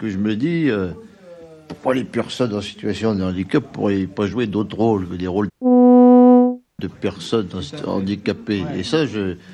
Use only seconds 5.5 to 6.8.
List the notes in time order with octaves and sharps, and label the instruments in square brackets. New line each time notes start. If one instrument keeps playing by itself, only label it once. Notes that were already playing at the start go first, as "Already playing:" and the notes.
[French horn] B3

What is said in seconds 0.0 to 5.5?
que je me dis. Euh, pourquoi les personnes en situation de handicap pourraient pas jouer d'autres rôles que des rôles